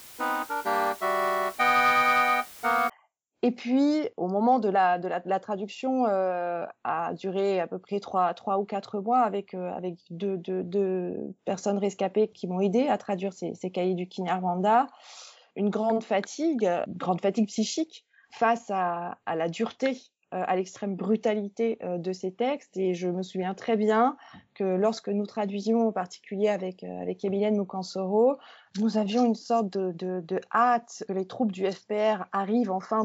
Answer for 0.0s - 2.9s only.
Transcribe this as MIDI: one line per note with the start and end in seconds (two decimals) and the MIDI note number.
0.19 0.42 59
0.19 0.42 60
0.19 0.42 63
0.19 0.42 71
0.50 0.60 62
0.50 0.60 70
0.65 0.92 55
0.65 0.92 58
0.65 0.92 62
0.65 0.92 67
1.01 1.48 55
1.01 1.48 66
1.01 1.48 76
1.59 2.40 59
1.59 2.40 75
1.59 2.40 78
1.59 2.40 79
2.64 2.87 58
2.64 2.87 59
2.64 2.87 70
2.64 2.87 78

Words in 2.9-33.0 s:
et puis, au moment de la, de la, de la traduction, euh, a duré à peu près trois, trois ou quatre mois avec, euh, avec deux, deux, deux, personnes rescapées qui m'ont aidé à traduire ces, ces cahiers du Kinyarwanda. Une grande fatigue, une grande fatigue psychique face à, à la dureté à l'extrême brutalité euh, de ces textes. Et je me souviens très bien que lorsque nous traduisions en particulier avec euh, avec Emilienne Mukansoro, nous avions une sorte de, de, de, hâte que les troupes du FPR arrivent enfin